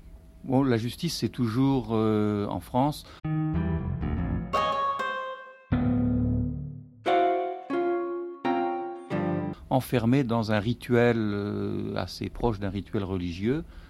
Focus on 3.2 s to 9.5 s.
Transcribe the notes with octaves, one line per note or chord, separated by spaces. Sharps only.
D#3
E2 E3 F3 G3
F1
E1 D2
A1 F2
C#5 D#5 F#5 G#5
C#5
C5
D1 B3
E4 F#4 C5 D5 F5 F#5
C#4 F4
C4 C#4 F4 G5 A#5
G2 D3 F3 G3